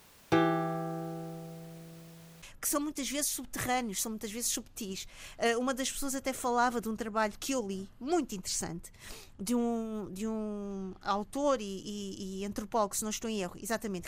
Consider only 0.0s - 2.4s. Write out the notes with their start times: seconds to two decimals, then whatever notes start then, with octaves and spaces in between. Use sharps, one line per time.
0.32 E3 G4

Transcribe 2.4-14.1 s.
que são muitas vezes subterrâneos, são muitas vezes subtis. Uh, uma das pessoas até falava de um trabalho que eu li, muito interessante, de um, de um autor e, e, e antropólogo, se não estou em erro, exatamente,